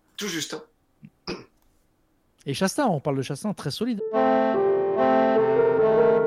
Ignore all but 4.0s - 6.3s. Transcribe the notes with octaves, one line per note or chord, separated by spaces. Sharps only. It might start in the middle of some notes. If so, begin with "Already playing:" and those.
Already playing: A4
A3 C4
A#2 G4
A3 C4
C3 A4
A#4
D#3 A3 A4
A4
A#4